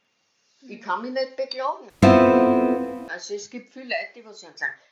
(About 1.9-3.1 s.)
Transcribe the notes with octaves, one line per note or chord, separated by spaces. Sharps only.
B3 C4 E4 F4 A4 B4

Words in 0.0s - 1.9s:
Ich kann mich nicht beklagen.